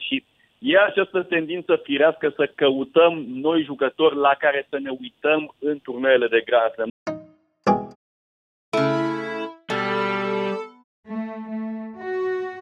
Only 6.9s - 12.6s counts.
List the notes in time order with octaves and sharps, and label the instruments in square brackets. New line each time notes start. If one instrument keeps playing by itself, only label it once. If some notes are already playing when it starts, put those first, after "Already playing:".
[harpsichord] D#4
C2 B2 G#4 D6
[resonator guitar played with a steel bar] C#3 A3 [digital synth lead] E4
[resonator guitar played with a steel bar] B2 [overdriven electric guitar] G3 [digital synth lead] A4
[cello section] A3
A3
F#4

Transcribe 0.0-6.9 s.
Și e această tendință firească să căutăm noi jucători la care să ne uităm în turneele de Grand Slam.